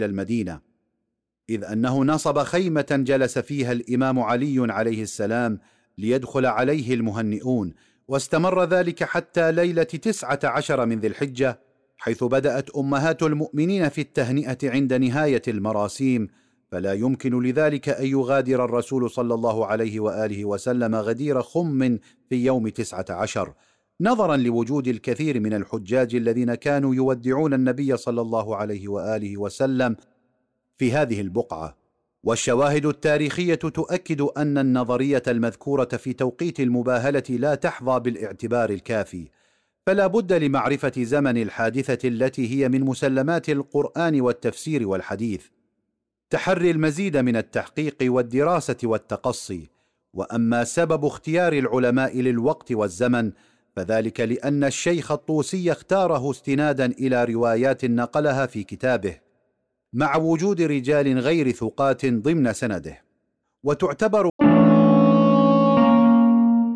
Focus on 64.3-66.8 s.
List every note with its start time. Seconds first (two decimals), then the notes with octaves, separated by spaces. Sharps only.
64.41 E3 A3 C#4 D4
65.77 A#3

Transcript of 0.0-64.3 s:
المدينة. إذ أنه نصب خيمة جلس فيها الإمام علي عليه السلام ليدخل عليه المهنئون واستمر ذلك حتى ليلة تسعة عشر من ذي الحجة حيث بدأت أمهات المؤمنين في التهنئة عند نهاية المراسيم فلا يمكن لذلك أن يغادر الرسول صلى الله عليه وآله وسلم غدير خم في يوم تسعة عشر. نظرا لوجود الكثير من الحجاج الذين كانوا يودعون النبي صلى الله عليه وآله وسلم في هذه البقعة. والشواهد التاريخية تؤكد أن النظرية المذكورة في توقيت المباهلة لا تحظى بالاعتبار الكافي فلا بد لمعرفة زمن الحادثة التي هي من مسلمات القرآن والتفسير والحديث. تحري المزيد من التحقيق والدراسة والتقصي وأما سبب اختيار العلماء للوقت والزمن فذلك لأن الشيخ الطوسي اختاره استنادا إلى روايات نقلها في كتابه. مع وجود رجال غير ثقات ضمن سنده. وتعتبر